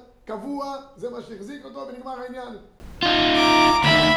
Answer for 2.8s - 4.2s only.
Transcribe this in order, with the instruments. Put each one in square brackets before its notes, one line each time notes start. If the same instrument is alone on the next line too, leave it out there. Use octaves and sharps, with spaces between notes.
[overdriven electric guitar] D#4 F4
[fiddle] A#5 D6
[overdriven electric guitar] D2 D#3 [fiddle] E5 B5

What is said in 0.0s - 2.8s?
קבוע, זה מה שהחזיק אותו ונגמר העניין.